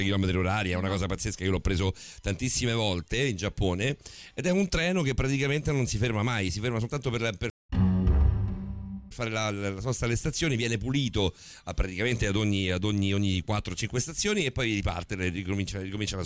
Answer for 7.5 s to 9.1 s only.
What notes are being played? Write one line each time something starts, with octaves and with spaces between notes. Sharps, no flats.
F#2 C#4
C#2
G2
G3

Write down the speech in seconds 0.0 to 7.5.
km orari, è una cosa pazzesca, io l'ho preso tantissime volte in Giappone ed è un treno che praticamente non si ferma mai, si ferma soltanto per, per